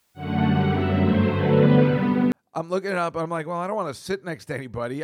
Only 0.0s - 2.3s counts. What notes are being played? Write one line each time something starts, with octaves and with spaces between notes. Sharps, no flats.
F#2 D3 A3 F#5
F#2 D3 G3 F#5
F#2 F#3 B3 E5
G2 F#3 A3 C5
G2 D3 F#3 A3 B4
E2 D3 G3 B3 B4
C3 G3 B3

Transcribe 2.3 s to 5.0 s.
I'm looking it up. I'm like, well, I don't want to sit next to anybody.